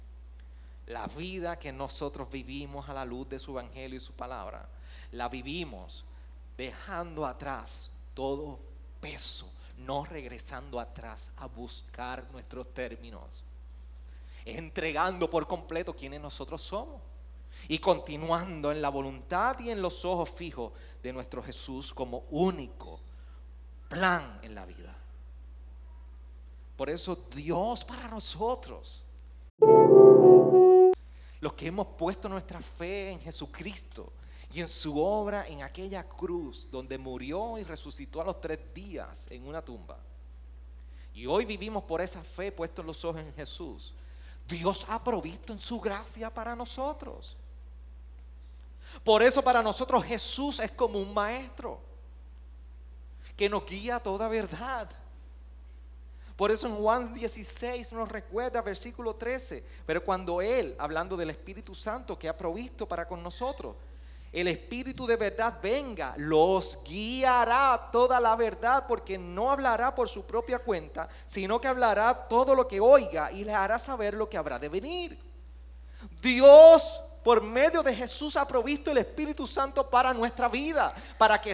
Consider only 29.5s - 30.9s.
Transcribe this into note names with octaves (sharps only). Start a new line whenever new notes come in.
D2 C3 E3 A4
G4
F#4
F#4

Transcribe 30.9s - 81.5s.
los que hemos puesto nuestra fe en Jesucristo y en su obra en aquella cruz donde murió y resucitó a los tres días en una tumba, y hoy vivimos por esa fe puestos los ojos en Jesús. Dios ha provisto en su gracia para nosotros. Por eso para nosotros Jesús es como un maestro que nos guía a toda verdad. Por eso en Juan 16 nos recuerda versículo 13, pero cuando Él, hablando del Espíritu Santo que ha provisto para con nosotros, el Espíritu de verdad venga, los guiará toda la verdad, porque no hablará por su propia cuenta, sino que hablará todo lo que oiga y le hará saber lo que habrá de venir. Dios por medio de Jesús ha provisto el Espíritu Santo para nuestra vida, para que